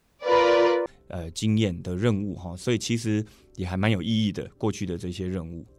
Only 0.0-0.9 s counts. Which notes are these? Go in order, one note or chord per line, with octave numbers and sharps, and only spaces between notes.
F4 A#4 B4 D5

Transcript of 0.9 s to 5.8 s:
呃经验的任务哈，所以其实也还蛮有意义的。过去的这些任务。